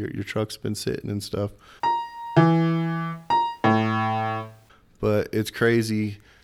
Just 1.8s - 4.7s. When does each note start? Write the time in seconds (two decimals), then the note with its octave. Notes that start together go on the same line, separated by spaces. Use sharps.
1.83 A#5
2.37 E3
3.30 A#5
3.64 A2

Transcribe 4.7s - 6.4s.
But it's crazy